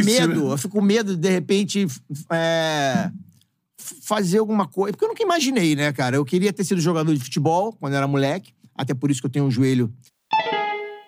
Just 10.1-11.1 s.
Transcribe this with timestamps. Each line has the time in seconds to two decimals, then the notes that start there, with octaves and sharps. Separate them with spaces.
10.33 A5
10.39 E5
10.46 A#4
10.53 G#4